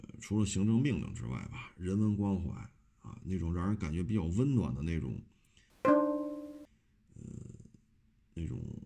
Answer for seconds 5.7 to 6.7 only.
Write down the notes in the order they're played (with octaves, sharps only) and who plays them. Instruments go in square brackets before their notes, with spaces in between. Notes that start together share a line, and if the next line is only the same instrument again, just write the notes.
[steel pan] D4 D#4 C5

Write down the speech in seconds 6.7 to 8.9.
呃。那种